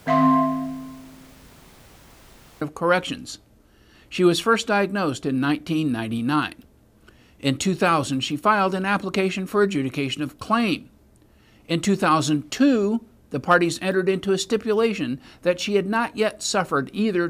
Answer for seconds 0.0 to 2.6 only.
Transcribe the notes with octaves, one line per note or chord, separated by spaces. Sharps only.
D#3 C4 E5 F5 C6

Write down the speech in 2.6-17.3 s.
of Corrections. She was first diagnosed in 1999. In 2000, she filed an application for adjudication of claim. In 2002, the parties entered into a stipulation that she had not yet suffered either